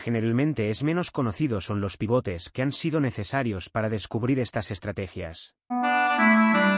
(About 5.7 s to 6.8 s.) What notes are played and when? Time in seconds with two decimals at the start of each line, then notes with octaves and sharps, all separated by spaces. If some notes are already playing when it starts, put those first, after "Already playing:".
Already playing: B3
5.83 D4
6.09 D4
6.18 A3 E4
6.36 E4
6.54 G3 D4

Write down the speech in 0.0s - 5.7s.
generalmente es menos conocido son los pivotes que han sido necesarios para descubrir estas estrategias.